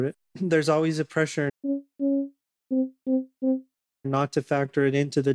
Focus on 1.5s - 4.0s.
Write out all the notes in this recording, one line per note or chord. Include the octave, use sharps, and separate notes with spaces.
C#4
C#4
C4
C4
C4